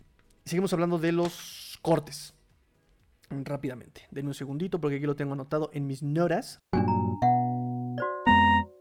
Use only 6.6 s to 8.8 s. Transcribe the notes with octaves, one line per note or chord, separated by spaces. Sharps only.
G2 A#2 F#3 D4 G#5
A#5
B2 E5 F#5
F#4 C5 D5
F2 G#3 B3 A#5